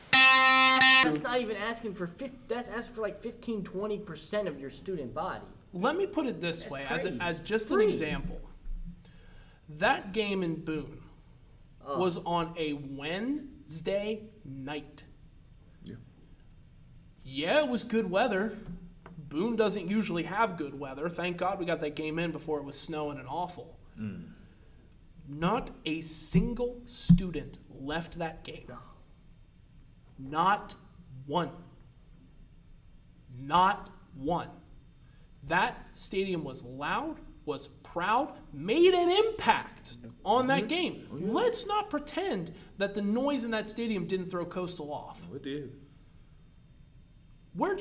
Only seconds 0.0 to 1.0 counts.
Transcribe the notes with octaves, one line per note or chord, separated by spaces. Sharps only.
C4
C4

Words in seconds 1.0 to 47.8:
That's not even asking for 50, that's asking for like 15, 20% of your student body. Let me put it this That's way, as, a, as just an example. That game in Boone Oh. was on a Wednesday night. Yeah. Yeah, it was good weather. Boone doesn't usually have good weather. Thank God we got that game in before it was snowing and awful. Mm. Not a single student left that game. Not one. Not one. That stadium was loud, was proud, made an impact on that mm-hmm. game. Oh, Let's not pretend that the noise in that stadium didn't throw Coastal off. Oh, it did. Where'd